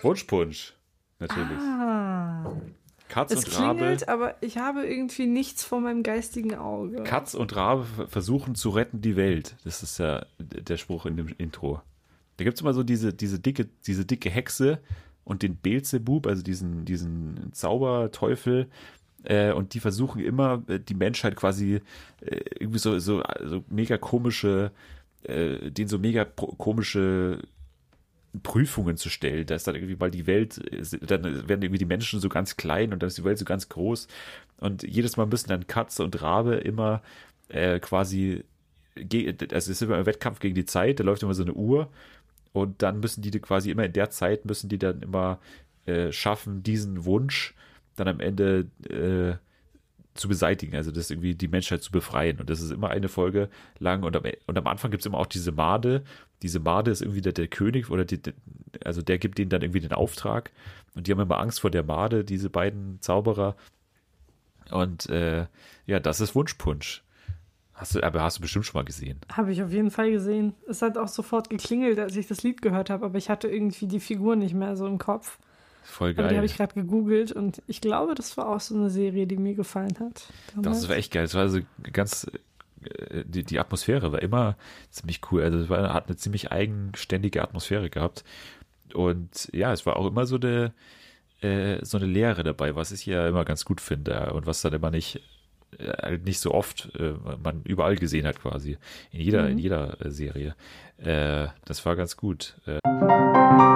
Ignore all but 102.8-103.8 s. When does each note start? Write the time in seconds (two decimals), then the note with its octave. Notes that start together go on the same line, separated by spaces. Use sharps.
102.85 C3 F5
103.01 G3
103.09 F5 A#5
103.18 C3
103.34 C4 G5 C6
103.50 C3
103.59 A#5 D6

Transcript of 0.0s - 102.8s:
Wunschpunsch. Natürlich. Ah, Katz es und Rabe. klingelt, aber ich habe irgendwie nichts vor meinem geistigen Auge. Katz und Rabe ver- versuchen zu retten die Welt. Das ist ja der Spruch in dem Intro. Da gibt's immer so diese, diese dicke, diese dicke Hexe und den Beelzebub, also diesen, diesen Zauberteufel, äh, und die versuchen immer, äh, die Menschheit quasi äh, irgendwie so, so, so mega komische, äh, den so mega komische Prüfungen zu stellen. Da ist dann irgendwie, weil die Welt, dann werden irgendwie die Menschen so ganz klein und dann ist die Welt so ganz groß. Und jedes Mal müssen dann Katze und Rabe immer äh, quasi, also es ist immer ein Wettkampf gegen die Zeit, da läuft immer so eine Uhr und dann müssen die quasi immer in der Zeit, müssen die dann immer äh, schaffen, diesen Wunsch dann am Ende äh, zu beseitigen, also das irgendwie die Menschheit zu befreien. Und das ist immer eine Folge lang. Und am, und am Anfang gibt's immer auch diese Made. Diese Made ist irgendwie der, der König oder die, also der gibt denen dann irgendwie den Auftrag. Und die haben immer Angst vor der Made, diese beiden Zauberer. Und äh, ja, das ist Wunschpunsch. Hast du, aber hast du bestimmt schon mal gesehen. Habe ich auf jeden Fall gesehen. Es hat auch sofort geklingelt, als ich das Lied gehört habe, aber ich hatte irgendwie die Figur nicht mehr so im Kopf. Voll Aber die geil. habe ich gerade gegoogelt und ich glaube, das war auch so eine Serie, die mir gefallen hat. damals. Das war echt geil. Es war so ganz, äh, die, die Atmosphäre war immer ziemlich cool. Also es war, hat eine ziemlich eigenständige Atmosphäre gehabt. Und ja, es war auch immer so eine, äh, so eine Lehre dabei, was ich ja immer ganz gut finde und was dann immer nicht, äh, halt nicht so oft äh, man überall gesehen hat quasi. In jeder, in jeder äh, Serie. Äh, das war ganz gut.